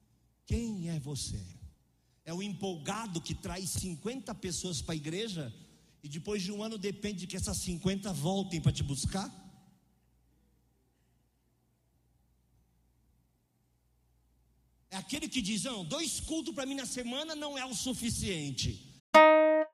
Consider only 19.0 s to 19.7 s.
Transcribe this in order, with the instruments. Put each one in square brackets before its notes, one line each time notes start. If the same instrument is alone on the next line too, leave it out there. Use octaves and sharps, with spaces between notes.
[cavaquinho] D#4